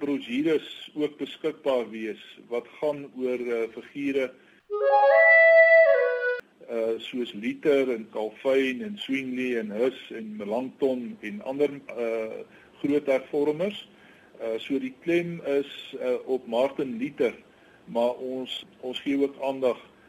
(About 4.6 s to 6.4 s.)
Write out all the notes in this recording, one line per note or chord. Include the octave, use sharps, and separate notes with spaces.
G#4
C#5
G#5
C#5
E5
C#5
B4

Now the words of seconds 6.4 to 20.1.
uh soos Liter en Calvin en Swingley en Hus en Melanchthon en ander uh groot hervormers. Uh so die klem is uh, op Martin Luther, maar ons ons gee ook aandag